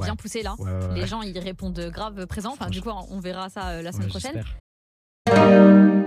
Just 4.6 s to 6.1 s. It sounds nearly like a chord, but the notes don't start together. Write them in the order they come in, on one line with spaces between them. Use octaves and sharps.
A#3 G3 D#4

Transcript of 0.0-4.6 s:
Ouais. bien poussée là. Ouais, ouais, ouais. Les gens ils répondent grave présent. Enfin du coup on verra ça euh, la semaine Ouais, prochaine.